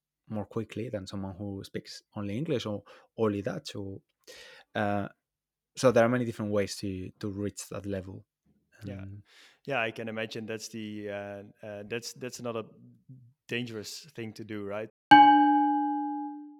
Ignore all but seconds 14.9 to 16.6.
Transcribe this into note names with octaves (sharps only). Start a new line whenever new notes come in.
D4 G#5 G6 F#7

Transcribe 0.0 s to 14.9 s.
more quickly than someone who speaks only English or only Dutch. Or, uh, so there are many different ways to to reach that level. yeah, yeah, I can imagine that's the uh, uh, that's that's another dangerous thing to do, right?